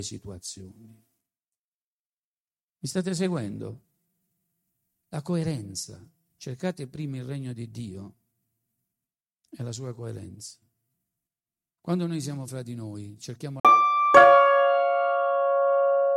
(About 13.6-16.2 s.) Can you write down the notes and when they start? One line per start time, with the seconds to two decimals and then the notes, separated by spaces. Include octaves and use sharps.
13.65 D6
14.14 C#5 F5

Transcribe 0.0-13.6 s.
situazioni. Mi state seguendo? La coerenza. Cercate prima il regno di Dio e la sua coerenza. Quando noi siamo fra di noi, cerchiamo